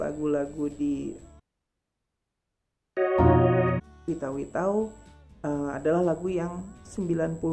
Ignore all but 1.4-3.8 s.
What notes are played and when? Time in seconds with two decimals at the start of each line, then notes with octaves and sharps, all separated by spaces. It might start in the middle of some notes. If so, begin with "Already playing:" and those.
2.97 F#4 C#5 D#5
3.18 F2 B2 D#4 F4 A#5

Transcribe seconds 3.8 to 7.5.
Witau-Witau uh, adalah lagu yang 90